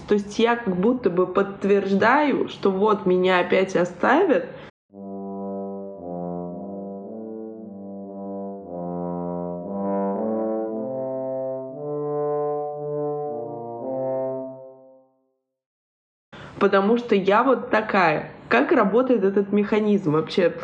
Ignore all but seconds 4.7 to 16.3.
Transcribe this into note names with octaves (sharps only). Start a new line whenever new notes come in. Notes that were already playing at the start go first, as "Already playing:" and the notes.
G2
F2
G2
A2
G2
G2
F2
G2
A2
C3
D3
D3
A#2
C3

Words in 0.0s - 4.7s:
То есть я как будто бы подтверждаю, что вот меня опять оставят,